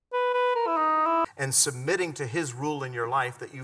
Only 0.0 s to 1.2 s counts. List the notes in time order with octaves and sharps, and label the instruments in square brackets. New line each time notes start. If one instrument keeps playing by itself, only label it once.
[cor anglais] B4
B4
A#4
E4
D#4
E4